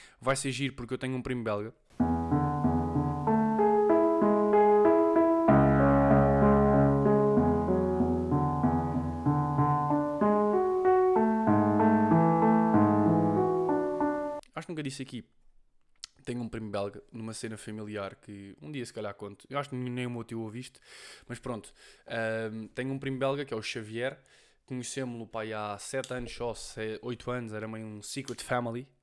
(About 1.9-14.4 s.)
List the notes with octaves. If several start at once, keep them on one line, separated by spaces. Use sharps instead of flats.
E2
D3
E2
D3
A3
G#4
E4
G#3
G#4
E4
E4
C#2
C#4
C#2
G#3
C#3
G#3
E2
F#3
E2
D3
E2
E2
D3
D3
D4
G#3
F#4
F#4
A3
G#2
A3
E3
A3
G#2
E3
F#4
D4
D4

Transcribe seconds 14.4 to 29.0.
acho que nunca disse aqui, tenho um primo belga numa cena familiar que um dia se calhar conto. Eu acho que nem o meu tio ouviste, mas pronto. Um, tenho um primo belga que é o Xavier. Conhecemos-lo pai há 7 anos só, 8 anos, era meio um secret family.